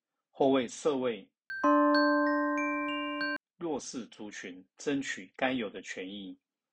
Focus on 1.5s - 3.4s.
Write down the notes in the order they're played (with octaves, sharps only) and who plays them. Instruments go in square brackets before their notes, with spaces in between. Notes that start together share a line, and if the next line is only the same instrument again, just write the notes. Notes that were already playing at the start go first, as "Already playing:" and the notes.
Already playing: [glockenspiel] G6
[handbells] D4 D5 [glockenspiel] C6
[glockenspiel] G6
A#6
D7
F7
G6